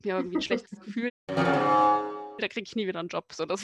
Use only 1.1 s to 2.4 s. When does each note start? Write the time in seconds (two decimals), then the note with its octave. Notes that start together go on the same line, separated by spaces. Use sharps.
1.29 F#2
1.37 E2
1.45 C#3
1.53 G#2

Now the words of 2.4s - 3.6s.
da kriege ich nie wieder einen Job. So, das